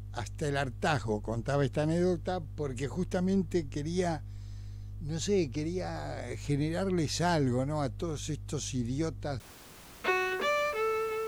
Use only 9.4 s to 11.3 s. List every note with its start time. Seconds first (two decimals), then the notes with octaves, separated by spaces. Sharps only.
10.04 F#4
10.42 D5
10.75 A4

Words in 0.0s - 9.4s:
hasta el hartajo contaba esta anécdota porque justamente quería, no sé, quería generarles algo, ¿no? A todos estos idiotas